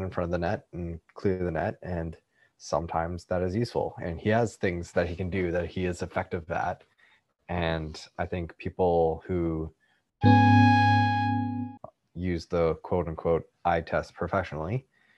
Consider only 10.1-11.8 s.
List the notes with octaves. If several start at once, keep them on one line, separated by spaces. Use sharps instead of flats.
G#2 B3 C#4 G#5